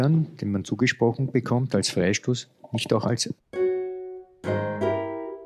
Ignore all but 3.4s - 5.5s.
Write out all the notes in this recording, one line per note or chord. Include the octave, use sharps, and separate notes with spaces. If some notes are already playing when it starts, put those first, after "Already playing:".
F#4 C#5
G#2 D#3 G#3 G#4 C5 D#5
E4 G4 A#4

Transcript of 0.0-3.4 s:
dann, den man zugesprochen bekommt, als Freistoß nicht auch als